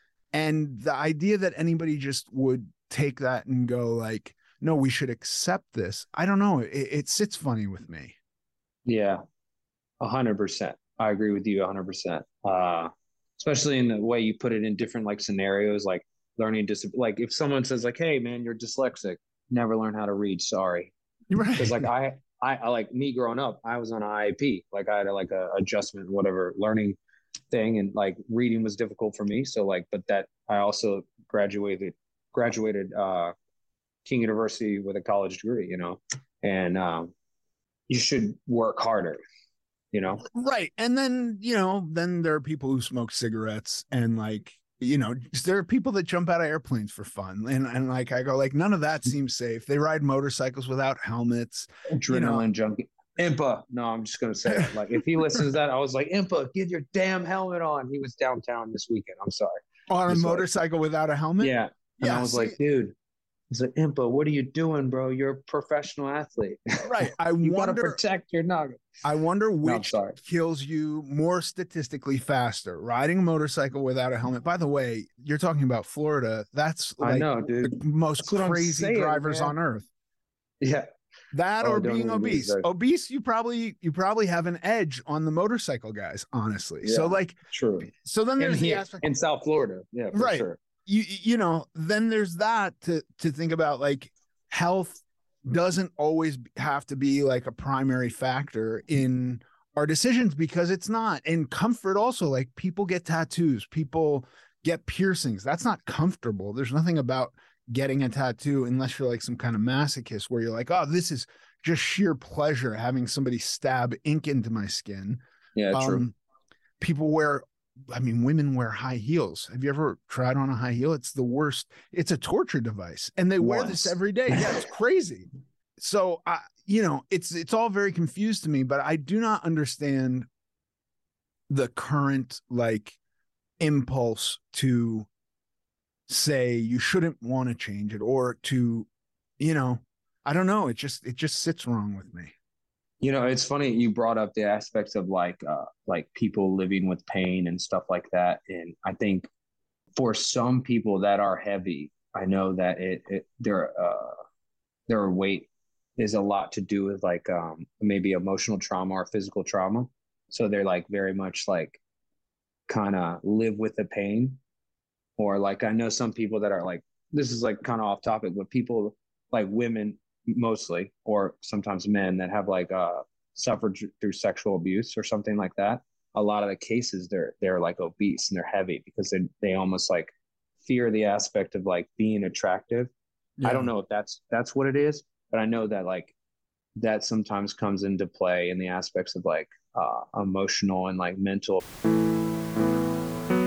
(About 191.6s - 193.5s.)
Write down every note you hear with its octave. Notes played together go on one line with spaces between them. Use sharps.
A2 E3 A3 E4
A2 E3 B3
F#3 B3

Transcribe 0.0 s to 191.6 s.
And the idea that anybody just would take that and go like no we should accept this i don't know. It, it sits funny with me. Yeah, a hundred percent. I agree with you a hundred percent. Uh, especially in the way you put it in different like scenarios, like learning dis. Like if someone says like, "Hey, man, you're dyslexic. Never learn how to read. Sorry." right Because like I, I, I like me growing up, I was on IEP. Like I had a, like a adjustment, whatever learning thing, and like reading was difficult for me. So like, but that I also graduated graduated uh, King University with a college degree. You know, and um, you should work harder. You know. right and then you know then there are people who smoke cigarettes and like you know there are people that jump out of airplanes for fun and and like i go like none of that mm-hmm. seems safe they ride motorcycles without helmets adrenaline junkie. Impa. No, I'm just gonna say it. Like if he listens to that, I was like, Impa, get your damn helmet on. He was downtown this weekend. I'm sorry. On a like- motorcycle without a helmet? Yeah. And I was like, dude, he's like, Impa, what are you doing, bro? You're a professional athlete. Right. I you wonder protect your noggin. I wonder which sorry. kills you more statistically faster, riding a motorcycle without a helmet. By the way, you're talking about Florida. That's I know, dude. the most That's crazy saying, drivers man. on earth. Yeah. That Oh, or being even get me obese. Obese, you probably you probably have an edge on the motorcycle guys, honestly. So like True. so then there's the here aspect in South Florida. Yeah, for Right. sure. You you know, then there's that to to think about like health doesn't always have to be like a primary factor in our decisions because it's not. And comfort also like people get tattoos, people get piercings. That's not comfortable. There's nothing about getting a tattoo unless you're like some kind of masochist where you're like, "Oh, this is just sheer pleasure having somebody stab ink into my skin." Yeah, true. Um, people wear, I mean, women wear high heels. Have you ever tried on a high heel? It's the worst. It's a torture device, and they wear this every day. Yeah, it's crazy. So, I, you know, it's it's all very confused to me, but I do not understand the current like impulse to say you shouldn't want to change it or to, you know, I don't know. It just it just sits wrong with me. You know, it's funny you brought up the aspects of like uh like people living with pain and stuff like that. And I think for some people that are heavy, I know that it, it their uh their weight is a lot to do with like um maybe emotional trauma or physical trauma. So they're like very much like kind of live with the pain. Or like I know some people that are like this is like kind of off topic, but people like women mostly, or sometimes men that have like uh suffered through sexual abuse or something like that. A lot of the cases they're they're like obese and they're heavy because they they almost like fear the aspect of like being attractive. I don't know if that's that's what it is, but I know that like that sometimes comes into play in the aspects of like uh, emotional and like mental